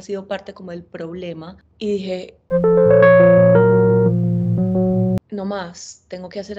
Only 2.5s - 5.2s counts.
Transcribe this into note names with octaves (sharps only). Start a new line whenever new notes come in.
F3 C5
A4
F3
C5
A#2 C#5
F3 C#5
F3
A#2
F#3 A#4
F#3
A#2
F3
F3
A2
F#3
F#3
A#2